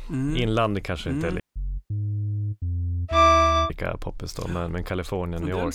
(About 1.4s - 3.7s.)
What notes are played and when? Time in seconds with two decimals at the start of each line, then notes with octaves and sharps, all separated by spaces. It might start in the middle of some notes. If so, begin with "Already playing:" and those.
1.56 F#1
1.90 G#2
2.62 F2
3.11 D#2 E4 D6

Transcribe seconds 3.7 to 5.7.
lika poppis då, men, men Kalifornien, New Det är en York.